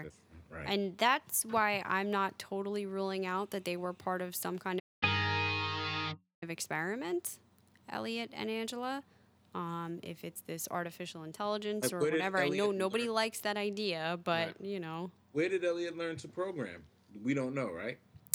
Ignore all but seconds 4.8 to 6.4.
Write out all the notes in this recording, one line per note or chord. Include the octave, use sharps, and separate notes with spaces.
G2 D#3 G#4 A#4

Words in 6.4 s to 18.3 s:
of experiment, Elliot and Angela. Um, if it's this artificial intelligence Like, or whatever. I know nobody learn- likes that idea, but Right. you know. Where did Elliot learn to program? We don't know, right?